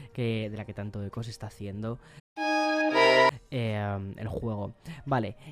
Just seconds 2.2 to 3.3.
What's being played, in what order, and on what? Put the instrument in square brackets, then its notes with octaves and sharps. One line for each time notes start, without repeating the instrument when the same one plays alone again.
[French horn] D#4 [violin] G#5
[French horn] C3 [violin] A#4 B5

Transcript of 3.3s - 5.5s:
eh, el juego. Vale,